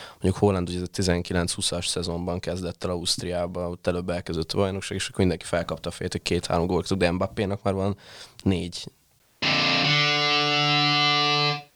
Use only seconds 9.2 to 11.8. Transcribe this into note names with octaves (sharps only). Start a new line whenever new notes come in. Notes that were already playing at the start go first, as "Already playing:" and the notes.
F2 D3
D3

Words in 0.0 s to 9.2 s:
mondjuk Holland ugye 19-20-as szezonban kezdett el Ausztriába, ott előbb elkezdett a bajnokság, és akkor mindenki felkapta a fejét, hogy két-három gólt, de Mbappé-nak már van négy